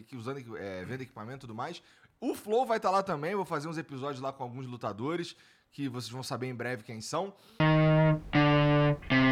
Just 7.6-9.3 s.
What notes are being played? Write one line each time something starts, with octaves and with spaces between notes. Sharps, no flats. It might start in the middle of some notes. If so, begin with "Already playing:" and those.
Already playing: D#3
D3
C3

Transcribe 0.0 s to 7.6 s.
usando, é, vendo equipamento e tudo mais. O Flow vai estar lá também. Vou fazer uns episódios lá com alguns lutadores, que vocês vão saber em breve quem são.